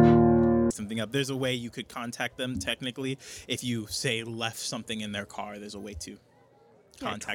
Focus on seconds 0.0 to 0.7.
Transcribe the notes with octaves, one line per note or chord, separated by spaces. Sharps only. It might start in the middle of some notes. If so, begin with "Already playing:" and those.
Already playing: D#2 A#2 F4